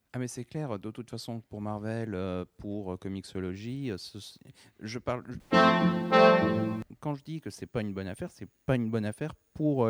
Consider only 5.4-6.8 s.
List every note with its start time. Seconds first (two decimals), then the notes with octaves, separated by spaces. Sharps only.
5.52 F3 A3 C4
5.81 F3
6.11 G3 A3 C4
6.41 A2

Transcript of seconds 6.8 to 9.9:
quand je dis que c'est pas une bonne affaire, c'est pas une bonne affaire pour